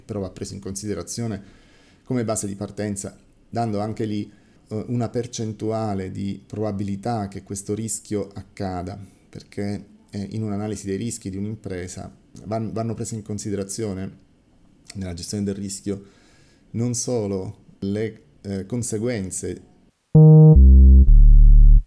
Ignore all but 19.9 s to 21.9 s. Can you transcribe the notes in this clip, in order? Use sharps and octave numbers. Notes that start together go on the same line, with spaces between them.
D#3
C2
D1